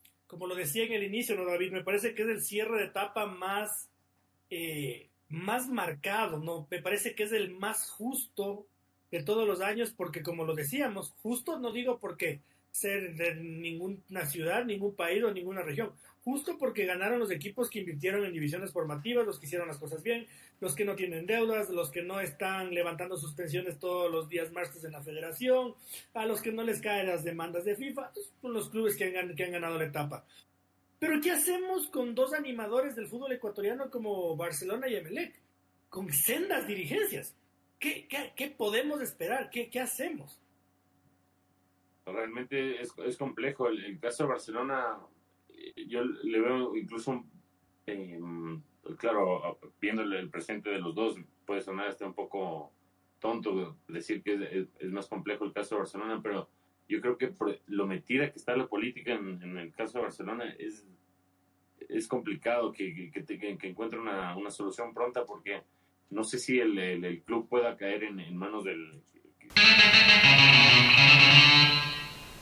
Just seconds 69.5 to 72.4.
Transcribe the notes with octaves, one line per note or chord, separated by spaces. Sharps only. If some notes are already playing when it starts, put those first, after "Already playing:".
G#3
A3
G#3
A3
G#3
C#3
C#3
B2
C#3
B2
C#3
D3
C#3
D3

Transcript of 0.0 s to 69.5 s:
como lo decía en el inicio, ¿no, David? Me parece que es el cierre de etapa más, eh, más marcado, ¿no? Me parece que es el más justo de todos los años, porque como lo decíamos, justo no digo porque ser de ninguna ciudad, ningún país o ninguna región. Justo porque ganaron los equipos que invirtieron en divisiones formativas, los que hicieron las cosas bien, los que no tienen deudas, los que no están levantando sus pensiones todos los días martes en la federación, a los que no les caen las demandas de FIFA, son los clubes que han, ganado la etapa. Pero ¿qué hacemos con dos animadores del fútbol ecuatoriano como Barcelona y Emelec? Con sendas dirigencias. ¿Qué, podemos esperar? ¿Qué, qué hacemos? Realmente es, es complejo. El, caso de Barcelona, eh, yo le veo incluso, eh, claro, viendo el, presente de los dos, puede sonar hasta un poco tonto decir que es, más complejo el caso de Barcelona, pero yo creo que lo metida que está la política en, el caso de Barcelona es, es complicado que, que, que, encuentre una, una, solución pronta porque no sé si el, el, club pueda caer en, en manos del,